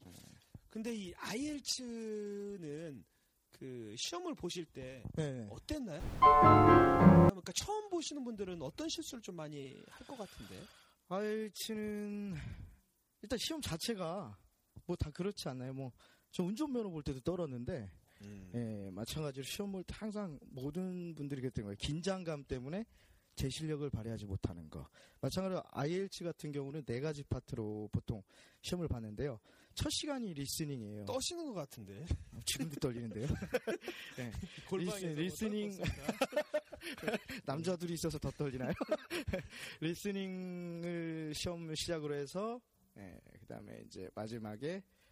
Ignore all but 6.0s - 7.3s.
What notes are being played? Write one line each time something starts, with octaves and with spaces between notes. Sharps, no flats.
A4 D5 F#5 C6
D2 G#2 F5 E6
C#4 F4 G4 C5 C#5
F#2 E3 F3 G3